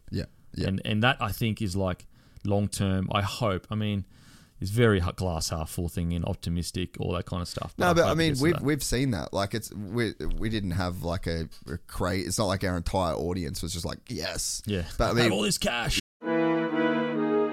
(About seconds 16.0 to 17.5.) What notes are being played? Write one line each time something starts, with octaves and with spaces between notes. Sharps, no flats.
E3 A#3 E4 B4
D#3 A#3 E4 B4
A#3 D#4 G#4